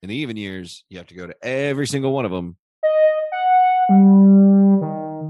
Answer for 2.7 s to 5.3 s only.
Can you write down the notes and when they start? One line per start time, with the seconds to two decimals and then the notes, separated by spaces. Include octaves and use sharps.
2.83 D#5
3.32 F#5
3.89 G3
4.81 D#3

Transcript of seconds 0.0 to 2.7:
in the even years, you have to go to every single one of them.